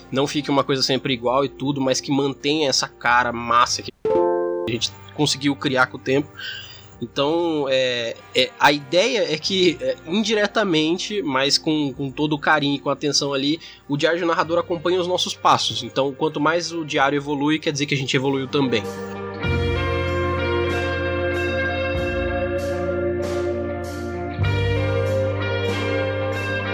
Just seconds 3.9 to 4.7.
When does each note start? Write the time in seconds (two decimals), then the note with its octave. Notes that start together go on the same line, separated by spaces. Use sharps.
4.05 A4
4.10 C5
4.15 F4